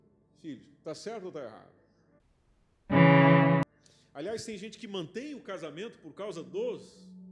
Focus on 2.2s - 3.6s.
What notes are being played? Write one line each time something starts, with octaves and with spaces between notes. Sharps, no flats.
C#3 E3